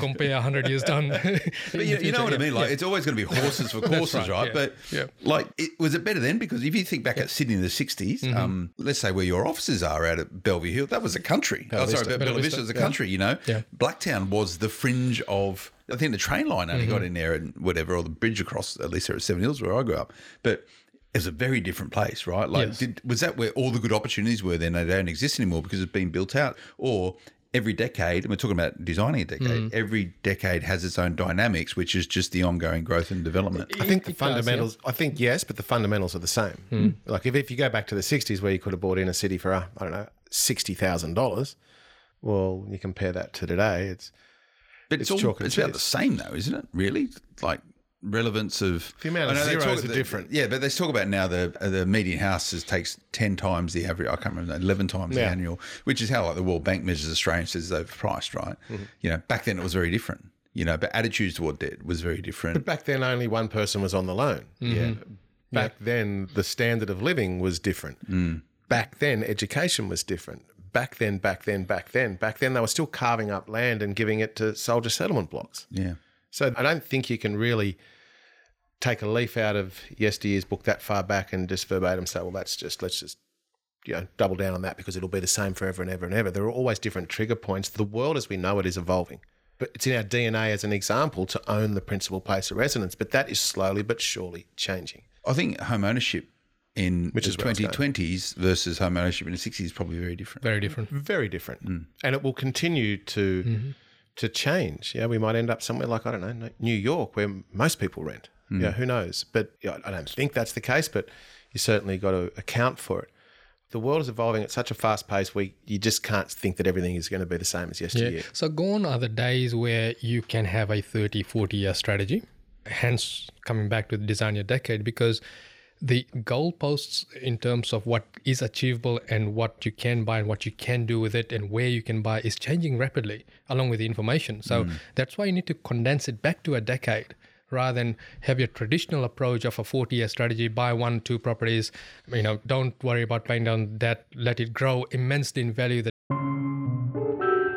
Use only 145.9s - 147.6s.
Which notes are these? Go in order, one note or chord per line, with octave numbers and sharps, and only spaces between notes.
C#3 C#4 C6
B2
D4 G#4 A4
F#4 G4 E6 G6